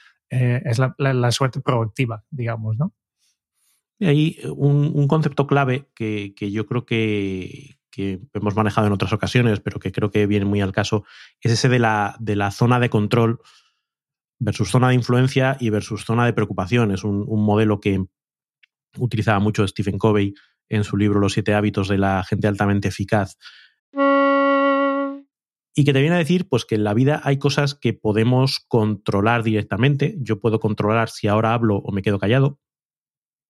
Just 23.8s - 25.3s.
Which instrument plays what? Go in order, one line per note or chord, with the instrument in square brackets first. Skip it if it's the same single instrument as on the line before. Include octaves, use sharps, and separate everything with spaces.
[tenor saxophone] C#4